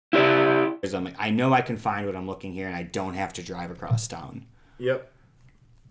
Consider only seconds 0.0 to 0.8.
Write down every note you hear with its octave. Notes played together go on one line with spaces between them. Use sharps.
E4 G4 D5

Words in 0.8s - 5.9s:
Is I'm like, I know I can find what I'm looking here, and I don't have to drive across town. Yep.